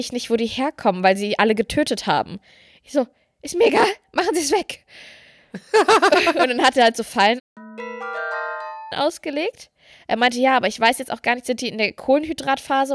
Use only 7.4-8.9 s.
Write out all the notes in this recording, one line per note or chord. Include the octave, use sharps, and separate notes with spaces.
A3
A#4 B4 B5 B6
G5 D6 F6
A#4 D#5 E5 F6 G6
D#5 A5 C6 D#6 A#6
A5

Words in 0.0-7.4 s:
ich nicht, wo die herkommen, weil sie alle getötet haben. Ich so, ist mir egal, machen Sie es weg. und dann hat er halt so Fallen